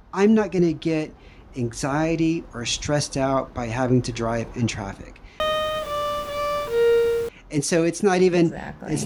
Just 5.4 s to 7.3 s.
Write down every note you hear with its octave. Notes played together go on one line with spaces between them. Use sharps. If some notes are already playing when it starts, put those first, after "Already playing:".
Already playing: D#5
D5
D5
A#4